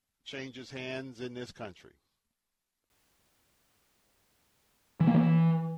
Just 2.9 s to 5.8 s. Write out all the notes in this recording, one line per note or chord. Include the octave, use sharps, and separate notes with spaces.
E3
A#3
E3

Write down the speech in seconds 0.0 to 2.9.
changes hands in this country.